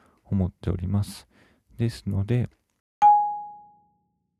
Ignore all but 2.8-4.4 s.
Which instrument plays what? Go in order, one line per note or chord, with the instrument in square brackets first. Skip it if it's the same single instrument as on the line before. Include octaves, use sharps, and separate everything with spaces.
[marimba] G#5